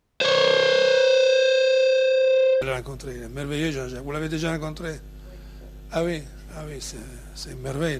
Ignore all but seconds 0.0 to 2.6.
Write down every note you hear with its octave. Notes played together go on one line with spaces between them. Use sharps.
C5 C#5